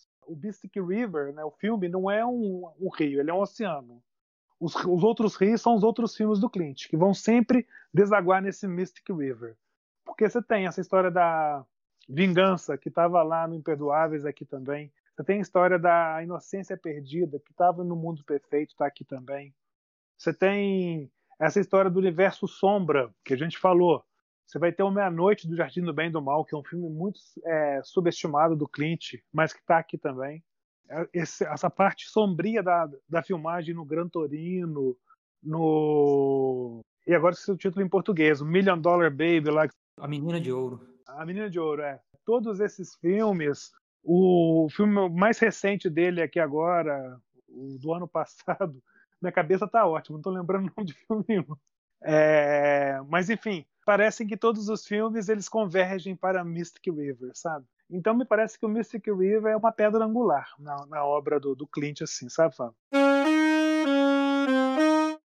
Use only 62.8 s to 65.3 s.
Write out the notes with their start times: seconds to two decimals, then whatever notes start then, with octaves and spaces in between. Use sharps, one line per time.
62.94 C#4
63.24 D#4
63.85 C#4
64.46 C4
64.77 D#4